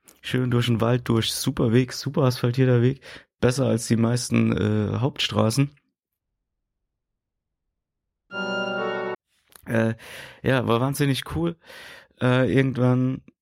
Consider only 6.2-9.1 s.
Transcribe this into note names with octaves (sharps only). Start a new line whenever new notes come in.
B2 F#3 G3 F6
F#4 A4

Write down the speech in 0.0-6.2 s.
Schön durch den Wald durch, super Weg, super asphaltierter Weg, besser als die meisten äh, Hauptstraßen.